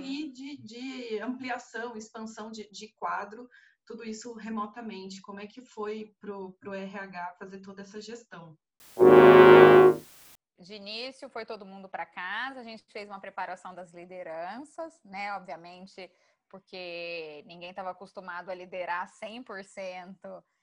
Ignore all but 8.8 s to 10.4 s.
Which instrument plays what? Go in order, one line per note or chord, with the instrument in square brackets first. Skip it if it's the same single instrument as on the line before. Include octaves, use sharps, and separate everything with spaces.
[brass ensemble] G#1 D#2 A#2 [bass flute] F#4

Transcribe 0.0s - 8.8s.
e de, de, ampliação, expansão de, de, quadro, tudo isso remotamente. Como é que foi para o RH fazer toda essa gestão?